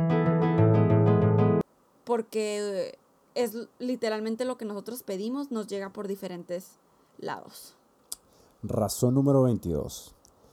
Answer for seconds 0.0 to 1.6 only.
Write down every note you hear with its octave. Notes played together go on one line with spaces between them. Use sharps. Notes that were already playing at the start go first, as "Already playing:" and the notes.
Already playing: E3
B3 E4 A4
E3
B3 E4 A4
A2
G#3 B3
A2
G#3 B3
A2
G#3 B3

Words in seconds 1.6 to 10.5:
porque es literalmente lo que nosotros pedimos nos llega por diferentes lados. Razón número 22.